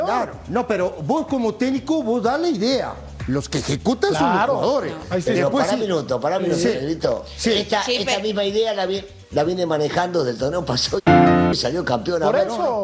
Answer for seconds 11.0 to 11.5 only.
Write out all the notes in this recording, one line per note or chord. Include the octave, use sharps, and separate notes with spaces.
F2 D3 F3 F5
D#5